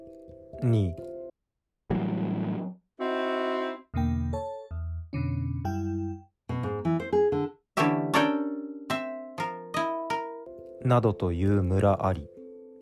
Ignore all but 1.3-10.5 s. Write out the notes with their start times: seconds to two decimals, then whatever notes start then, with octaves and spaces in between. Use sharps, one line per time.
1.90 A2 E3 F#3 G3
3.00 C4 D#4 E4 F#4
3.94 E2 B2 D3 A#3 G5
4.33 A4 C#5 A5
4.71 E2
5.13 F2 B2 D3 C#4
5.65 F#2 G3 E4 G5
6.49 B2
6.63 G#2
6.85 E3
7.00 C5
7.13 G#4
7.32 D3
7.77 D3 E3 A3 C#4 G4 E5
8.14 C#4 D4 A4 A#4 D5 G5
8.90 C4 E5
9.38 F3 A#4
9.74 E4 D#5
10.10 A#4